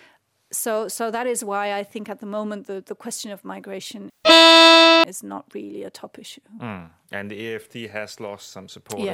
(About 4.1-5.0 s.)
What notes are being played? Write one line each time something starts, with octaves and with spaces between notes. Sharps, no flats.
E4